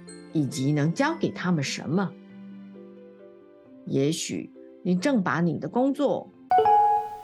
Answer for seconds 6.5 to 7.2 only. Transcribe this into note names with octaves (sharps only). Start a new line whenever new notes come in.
F#5
A4
G#5